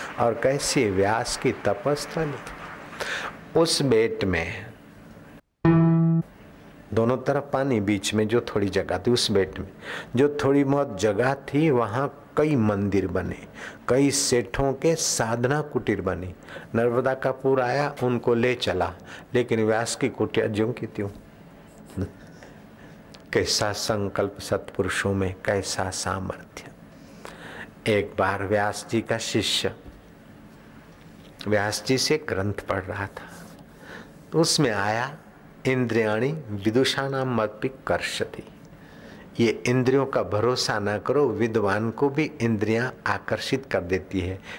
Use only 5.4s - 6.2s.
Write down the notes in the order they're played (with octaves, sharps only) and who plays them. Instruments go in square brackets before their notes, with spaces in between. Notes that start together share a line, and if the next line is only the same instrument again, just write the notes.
[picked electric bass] E3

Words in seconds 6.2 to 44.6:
दोनों तरफ़ पानी बीच में जो थोड़ी जगह थी उस बेट में। जो थोड़ी बहुत जगह थी, वहाँ कई मंदिर बने, कई सेठों के साधना कुटीर बनी। नर्मदा का पूर आया, उनको ले चला, लेकिन व्यास की कुटिया ज्यों की त्यों। कैसा संकल्प सत्पुरुषों में, कैसा सामर्थ्य। एक बार व्यास जी का शिष्य, व्यास जी से ग्रंथ पढ़ रहा था। उसमें आया इंद्रियाणी विदुषा नाम मत कर्षति। ये इंद्रियों का भरोसा ना करो, विद्वान को भी इंद्रियाँ आकर्षित कर देती है,